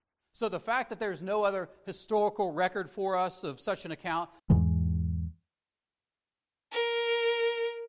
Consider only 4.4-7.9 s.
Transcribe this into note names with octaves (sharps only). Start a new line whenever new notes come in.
E2 G#2 E3 G#3
A#4